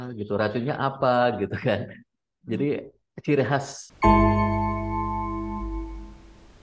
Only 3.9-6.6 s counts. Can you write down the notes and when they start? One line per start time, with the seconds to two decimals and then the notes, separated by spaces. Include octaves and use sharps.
4.02 G1 G#3 E4 A5 C6 C#7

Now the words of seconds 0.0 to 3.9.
gitu, racunnya apa gitu kan. Jadi ciri khas